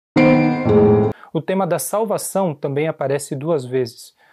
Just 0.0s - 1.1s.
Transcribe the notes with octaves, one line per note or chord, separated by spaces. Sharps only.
D#3 B3 C5 C7 D7
F2 A2 G#3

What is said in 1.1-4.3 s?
O tema da salvação também aparece duas vezes.